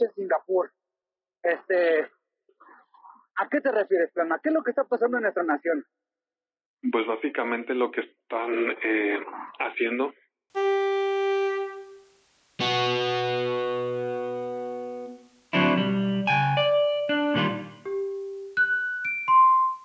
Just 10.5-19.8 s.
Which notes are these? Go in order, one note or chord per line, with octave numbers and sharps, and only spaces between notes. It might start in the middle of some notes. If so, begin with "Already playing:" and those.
G4
B3 F#4
D3 F#3 C4 D4 E4
B1 G3
C#3 G5 G#5
D5
D4
A#2 D#3 G3 F4
G4
F#6
D7
C6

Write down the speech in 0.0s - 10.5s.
en Singapur, este, ¿a qué te refieres, Plasma? ¿Qué es lo que está pasando en nuestra nación? Pues básicamente lo que están eh, haciendo